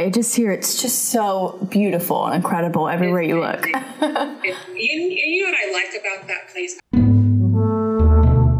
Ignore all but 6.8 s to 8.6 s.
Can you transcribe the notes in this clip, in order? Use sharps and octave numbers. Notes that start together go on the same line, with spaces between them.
G#2 B3
F#3
A3
D#2
D2 B2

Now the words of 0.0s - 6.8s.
I just hear it's just so beautiful and incredible everywhere you look. It- you, you know what I like about that place?